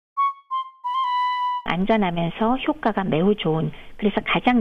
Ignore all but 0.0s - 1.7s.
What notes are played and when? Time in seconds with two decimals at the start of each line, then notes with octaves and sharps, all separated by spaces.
0.17 C#6
0.51 C6
0.84 B5
0.94 C6
1.04 B5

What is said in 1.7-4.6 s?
안전하면서 효과가 매우 좋은 그래서 가장